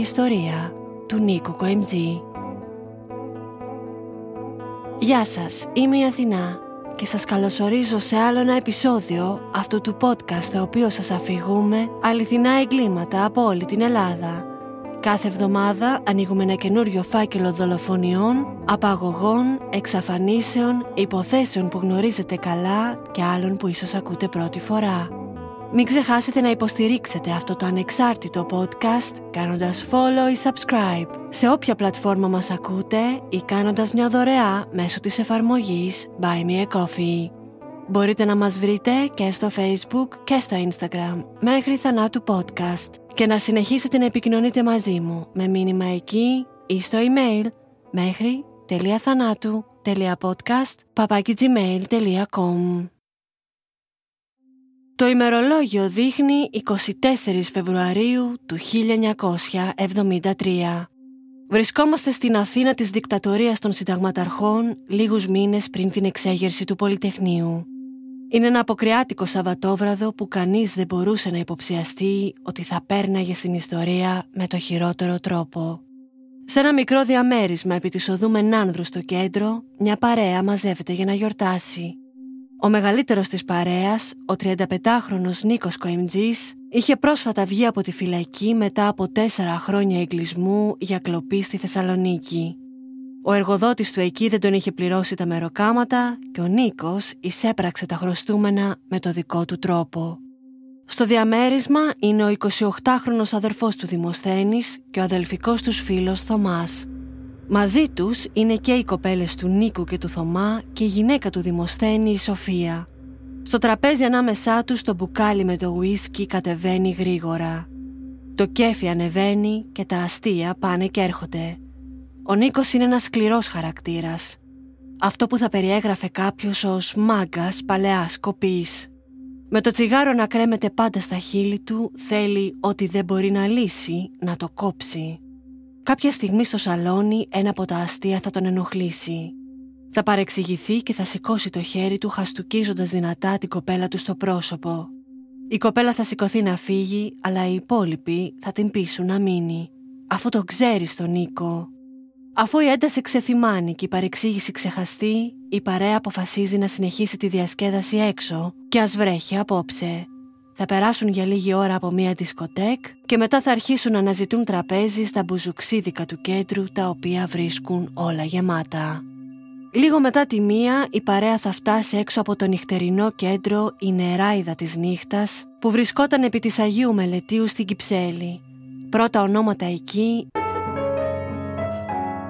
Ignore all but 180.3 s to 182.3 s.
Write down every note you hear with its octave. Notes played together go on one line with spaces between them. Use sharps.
F#2 A4
A4
C#3 G#3
C#5
F#2 D#5
C#3 G#3
G#2 E5
F#3 C#4 F#4 G#5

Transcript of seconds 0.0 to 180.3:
ιστορία του Νίκου Κοεμτζή. Γεια σας, είμαι η Αθηνά και σας καλωσορίζω σε άλλο ένα επεισόδιο αυτού του podcast το οποίο σας αφηγούμε αληθινά εγκλήματα από όλη την Ελλάδα. Κάθε εβδομάδα ανοίγουμε ένα καινούριο φάκελο δολοφονιών, απαγωγών, εξαφανίσεων, υποθέσεων που γνωρίζετε καλά και άλλων που ίσως ακούτε πρώτη φορά. Μην ξεχάσετε να υποστηρίξετε αυτό το ανεξάρτητο podcast κάνοντας follow ή subscribe σε όποια πλατφόρμα μας ακούτε ή κάνοντας μια δωρεά μέσω της εφαρμογής Buy Me a Coffee. Μπορείτε να μας βρείτε και στο Facebook και στο Instagram μέχρι θανάτου podcast και να συνεχίσετε να επικοινωνείτε μαζί μου με μήνυμα εκεί ή στο email μέχρι papakigmail.com Το ημερολόγιο δείχνει 24 Φεβρουαρίου του 1973. Βρισκόμαστε στην Αθήνα της δικτατορίας των συνταγματαρχών λίγους μήνες πριν την εξέγερση του Πολυτεχνείου. Είναι ένα αποκριάτικο Σαββατόβραδο που κανείς δεν μπορούσε να υποψιαστεί ότι θα πέρναγε στην ιστορία με το χειρότερο τρόπο. Σε ένα μικρό διαμέρισμα επί της οδού Μενάνδρου στο κέντρο, μια παρέα μαζεύεται για να γιορτάσει. Ο μεγαλύτερος της παρέας, ο 35χρονος Νίκος Κοεμτζής, είχε πρόσφατα βγει από τη φυλακή μετά από τέσσερα χρόνια εγκλισμού για κλοπή στη Θεσσαλονίκη. Ο εργοδότης του εκεί δεν τον είχε πληρώσει τα μεροκάματα και ο Νίκος εισέπραξε τα χρωστούμενα με το δικό του τρόπο. Στο διαμέρισμα είναι ο 28χρονος αδερφός του Δημοσθένης και ο αδελφικός τους φίλος Θωμάς. Μαζί τους είναι και οι κοπέλες του Νίκου και του Θωμά και η γυναίκα του Δημοσθένη η Σοφία. Στο τραπέζι ανάμεσά τους το μπουκάλι με το ουίσκι κατεβαίνει γρήγορα. Το κέφι ανεβαίνει και τα αστεία πάνε και έρχονται. Ο Νίκος είναι ένας σκληρός χαρακτήρας. Αυτό που θα περιέγραφε κάποιος ως μάγκας παλαιάς κοπής. Με το τσιγάρο να κρέμεται πάντα στα χείλη του, θέλει ότι δεν μπορεί να λύσει, να το κόψει. Κάποια στιγμή στο σαλόνι ένα από τα αστεία θα τον ενοχλήσει. Θα παρεξηγηθεί και θα σηκώσει το χέρι του χαστουκίζοντας δυνατά την κοπέλα του στο πρόσωπο. Η κοπέλα θα σηκωθεί να φύγει, αλλά οι υπόλοιποι θα την πείσουν να μείνει. Αφού το ξέρεις τον Νίκο, Αφού η ένταση ξεθυμάνει και η παρεξήγηση ξεχαστεί, η παρέα αποφασίζει να συνεχίσει τη διασκέδαση έξω και ας βρέχει απόψε. Θα περάσουν για λίγη ώρα από μια δισκοτέκ και μετά θα αρχίσουν να αναζητούν τραπέζι στα μπουζουξίδικα του κέντρου τα οποία βρίσκουν όλα γεμάτα. Λίγο μετά τη μία η παρέα θα φτάσει έξω από το νυχτερινό κέντρο η νεράιδα της νύχτας που βρισκόταν επί της Αγίου Μελετίου στην Κυψέλη Πρώτα ονόματα εκεί